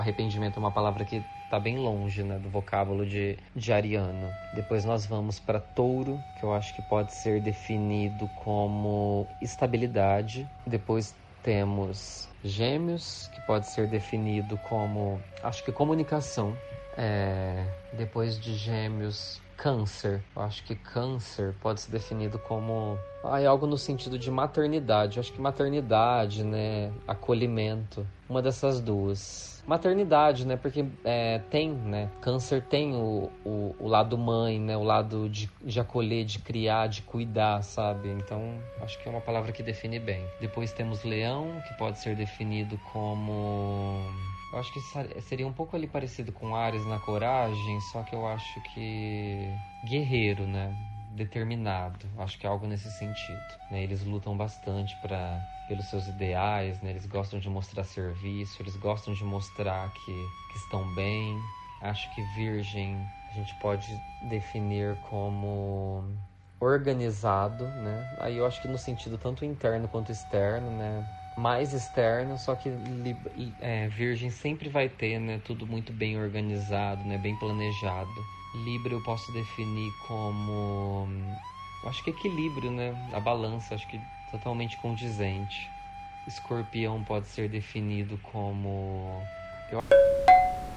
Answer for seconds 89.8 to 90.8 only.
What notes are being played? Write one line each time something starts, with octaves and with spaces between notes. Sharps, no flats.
C#5
F#5